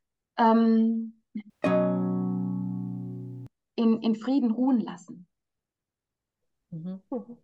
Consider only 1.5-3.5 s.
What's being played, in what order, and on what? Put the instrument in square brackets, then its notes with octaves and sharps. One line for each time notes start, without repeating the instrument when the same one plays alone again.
[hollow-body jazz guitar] B2 F#3 C#4 D#5